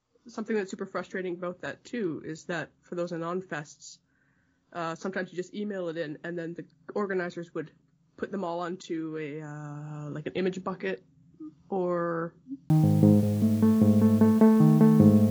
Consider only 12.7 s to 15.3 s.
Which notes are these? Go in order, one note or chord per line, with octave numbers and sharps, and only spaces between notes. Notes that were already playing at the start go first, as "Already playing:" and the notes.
Already playing: D#3
G#2
G#2
G#2
A3
A3
G#2
A3
A3
A3
D#3
A3
G#2